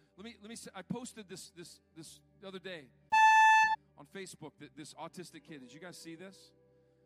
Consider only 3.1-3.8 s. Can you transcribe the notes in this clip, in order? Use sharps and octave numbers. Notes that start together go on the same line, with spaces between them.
A5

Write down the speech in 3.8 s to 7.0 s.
on Facebook that this autistic kid. Did you guys see this?